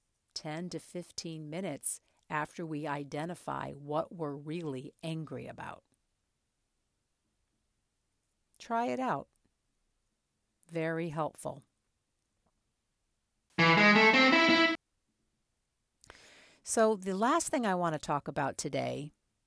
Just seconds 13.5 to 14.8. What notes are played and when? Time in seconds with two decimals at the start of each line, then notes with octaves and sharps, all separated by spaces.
13.59 E3
13.77 G#3
13.95 A3
14.14 C4
14.32 E4
14.50 E4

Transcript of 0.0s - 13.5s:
10 to 15 minutes after we identify what we're really angry about. Try it out. Very helpful.